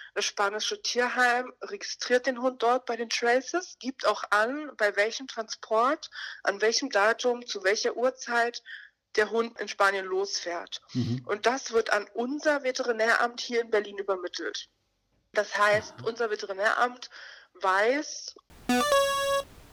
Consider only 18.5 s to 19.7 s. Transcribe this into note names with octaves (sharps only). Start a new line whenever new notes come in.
B3
D5
C#5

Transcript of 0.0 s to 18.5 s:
Das spanische Tierheim registriert den Hund dort bei den Traces, gibt auch an, bei welchem Transport, an welchem Datum, zu welcher Uhrzeit der Hund in Spanien losfährt. Mhm. Und das wird an unser Veterinäramt hier in Berlin übermittelt. Das heißt, unser Veterinäramt weiß